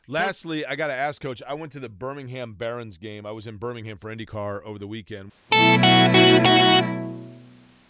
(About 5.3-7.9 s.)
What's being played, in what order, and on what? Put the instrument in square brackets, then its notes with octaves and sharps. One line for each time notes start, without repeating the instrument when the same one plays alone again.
[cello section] B2 F#3 A3 E4 [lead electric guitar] A4
[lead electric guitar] F#4
F#4
F#4